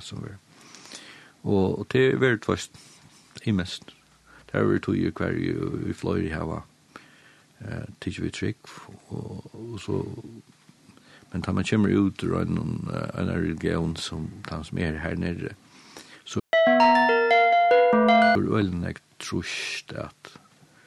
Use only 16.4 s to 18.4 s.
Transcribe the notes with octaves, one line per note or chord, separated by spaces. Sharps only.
E5
B3
A#5
A6
A#4
F5
F5
B4
A3
F5
F#6